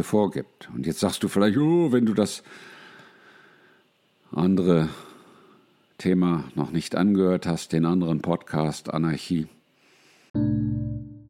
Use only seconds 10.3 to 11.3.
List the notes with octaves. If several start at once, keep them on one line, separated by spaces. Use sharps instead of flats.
C2 A2 D4